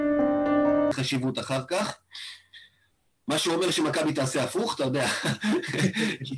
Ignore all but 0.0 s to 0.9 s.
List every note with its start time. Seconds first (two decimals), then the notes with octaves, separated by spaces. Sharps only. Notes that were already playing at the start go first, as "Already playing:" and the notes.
Already playing: D4 D#4
0.19 C4
0.46 D4
0.65 D#4